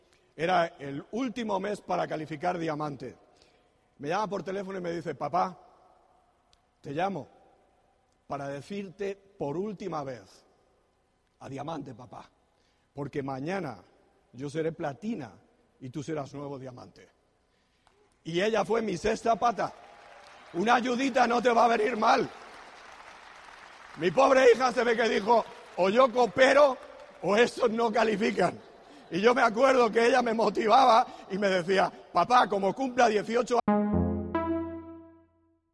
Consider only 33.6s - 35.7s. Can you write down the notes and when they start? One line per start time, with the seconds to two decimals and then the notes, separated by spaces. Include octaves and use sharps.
33.68 G#3
33.93 F2
34.35 E4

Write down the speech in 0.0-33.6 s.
Era el último mes para calificar diamante. Me llama por teléfono y me dice, papá, te llamo para decirte por última vez, a diamante, papá, porque mañana yo seré platina y tú serás nuevo diamante. Y ella fue mi sexta pata. Una ayudita no te va a venir mal. Mi pobre hija se ve que dijo, o yo coopero o estos no califican. Y yo me acuerdo que ella me motivaba y me decía, papá, como cumpla 18